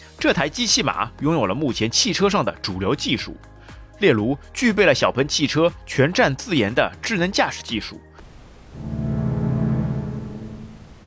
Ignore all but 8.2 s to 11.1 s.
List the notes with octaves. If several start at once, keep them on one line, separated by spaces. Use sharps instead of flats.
A1 D2 C3 E3 G#3 A3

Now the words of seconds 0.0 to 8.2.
这台机器马拥有了目前汽车上的主流技术，例如具备了小鹏汽车全站自研的智能驾驶技术。